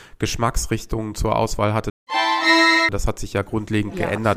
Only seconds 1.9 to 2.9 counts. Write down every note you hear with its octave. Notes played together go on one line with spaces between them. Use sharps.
E4 G5 A5 C6
E4 E5 E6 A#6 C7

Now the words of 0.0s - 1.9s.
Geschmacksrichtungen zur Auswahl hatte.